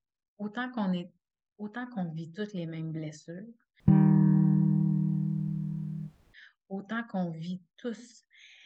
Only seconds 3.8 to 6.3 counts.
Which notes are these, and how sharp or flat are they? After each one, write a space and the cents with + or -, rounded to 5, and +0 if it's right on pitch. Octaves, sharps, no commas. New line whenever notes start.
D#3 +0 G3 -15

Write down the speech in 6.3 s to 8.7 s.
autant qu'on vit tous